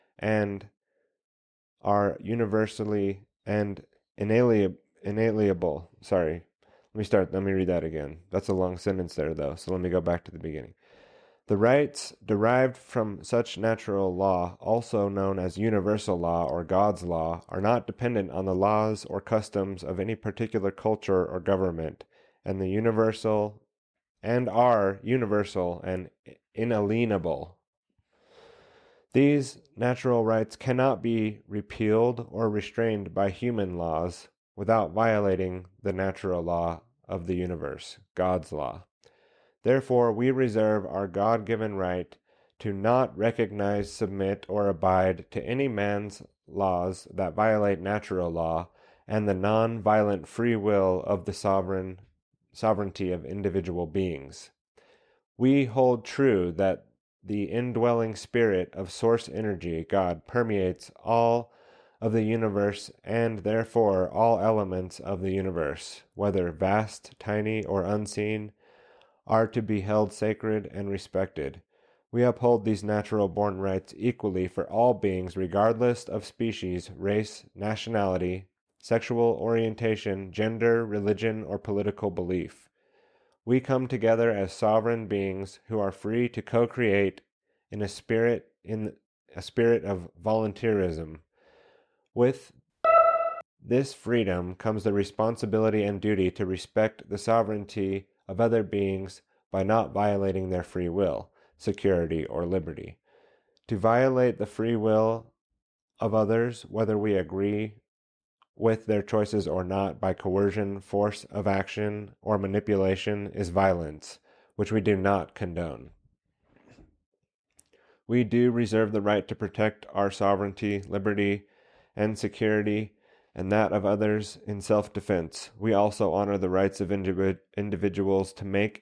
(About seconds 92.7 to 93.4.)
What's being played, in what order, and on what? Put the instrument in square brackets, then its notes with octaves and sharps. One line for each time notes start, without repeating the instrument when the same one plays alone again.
[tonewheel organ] E5